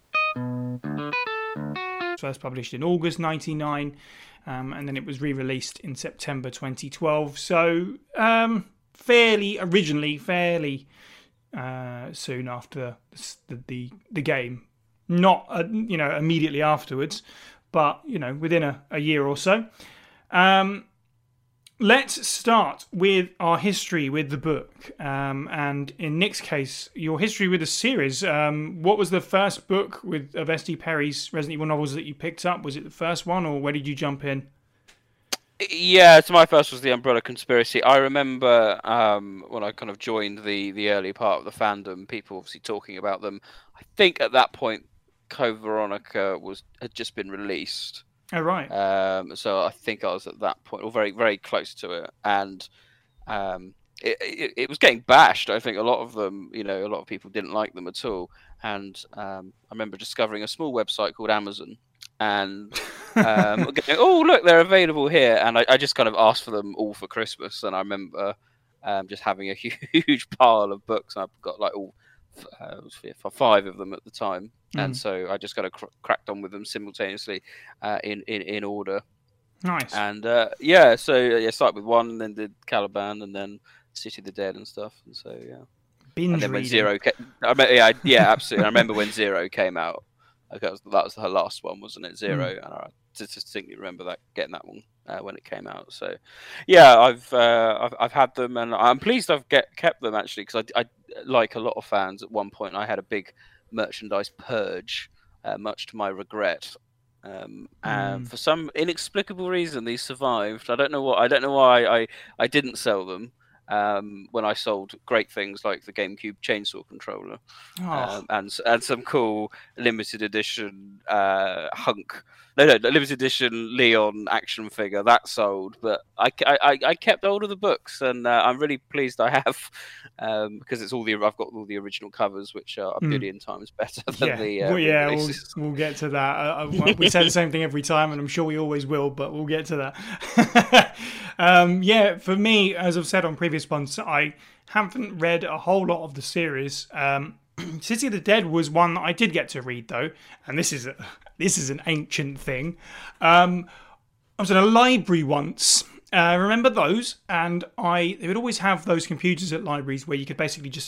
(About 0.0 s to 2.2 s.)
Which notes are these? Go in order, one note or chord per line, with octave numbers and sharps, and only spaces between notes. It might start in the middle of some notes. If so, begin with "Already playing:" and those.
D#5
B2
D2
D3
B4
A4
D2
F#4
F4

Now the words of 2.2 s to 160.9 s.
first published in August 99 um, and then it was re-released in September 2012. So um, fairly originally, fairly uh, soon after the, the the game, not uh, you know immediately afterwards, but you know within a, a year or so. Um, let's start with our history with the book. Um, and in Nick's case, your history with the series. Um, what was the first book with of S.D. Perry's Resident Evil novels that you picked up? Was it the first one, or where did you jump in? Yeah, so my first was the Umbrella Conspiracy. I remember um, when I kind of joined the the early part of the fandom, people obviously talking about them. I think at that point, Code Veronica was had just been released. Oh right. Um, so I think I was at that point, or very very close to it, and um, it, it, it, was getting bashed. I think a lot of them, you know, a lot of people didn't like them at all. And um, I remember discovering a small website called Amazon, and um, going, oh look, they're available here. And I, I, just kind of asked for them all for Christmas, and I remember um, just having a huge pile of books. I've got like all uh, five of them at the time, mm. and so I just kind of cr- cracked on with them simultaneously uh, in, in in order. Nice. And uh, yeah, so yeah, started with one, and then did Caliban, and then City of the Dead and stuff. And so yeah. Binge and then when. Zero, came, I mean, yeah, yeah, absolutely. I remember when Zero came out. Okay, that was, that was her last one, wasn't it? Zero. Mm. And I distinctly remember that getting that one uh, when it came out. So, yeah, I've, uh, I've I've had them, and I'm pleased I've get kept them actually because I, I like a lot of fans. At one point, I had a big merchandise purge, uh, much to my regret. Um, and mm. for some inexplicable reason, these survived. I don't know what. I don't know why I I didn't sell them um, when I sold great things like the GameCube chainsaw controller oh. um, and and some cool limited edition uh, hunk. No, no, limited edition Leon action figure that sold, but I, I, I kept hold of the books, and uh, I'm really pleased I have um, because it's all the I've got all the original covers, which are a mm. billion times better than yeah. the. Uh, well, yeah, we'll, we'll, get to that. Uh, uh we say the same thing every time, and I'm sure we always will, but we'll get to that. um, yeah, for me, as I've said on previous ones, I haven't read a whole lot of the series. Um, City of the Dead was one that I did get to read though, and this is a, this is an ancient thing. Um, I was in a library once. Uh, remember those? And I they would always have those computers at libraries where you could basically just